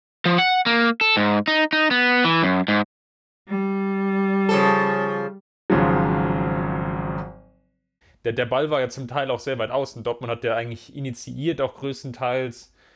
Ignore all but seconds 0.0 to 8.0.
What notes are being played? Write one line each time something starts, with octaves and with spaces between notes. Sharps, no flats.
F3
F#5
A#3
A4
G#2
D#4
D#4
B3
E3
F#2
G#2
G3
C#3 F3 A4
G#1 G#2 C#3 F3 F#3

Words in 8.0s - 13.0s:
der, der Ball war ja zum Teil auch sehr weit außen. Dortmund hat ja eigentlich initiiert, auch größtenteils